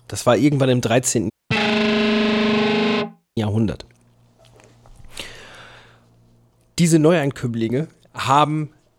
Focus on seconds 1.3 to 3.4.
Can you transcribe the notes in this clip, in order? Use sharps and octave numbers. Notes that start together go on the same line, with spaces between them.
A3 G#4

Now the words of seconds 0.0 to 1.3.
Das war irgendwann im 13.